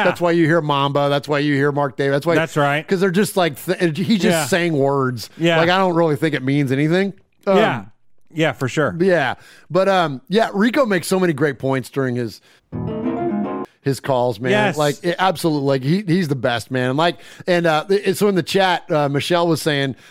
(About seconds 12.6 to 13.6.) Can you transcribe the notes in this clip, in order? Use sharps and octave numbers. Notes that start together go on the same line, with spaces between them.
E2 G#2 B2
A3 D#4
B3 C4 E4 A#4 E5
C#2 F4 F5
G#3 D#4
C#4 D#4 F#4 G#4 A#4 C5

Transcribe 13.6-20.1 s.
his calls, man. Yes. Like it- absolutely, like he he's the best, man. And like, and uh, it- so in the chat, uh, Michelle was saying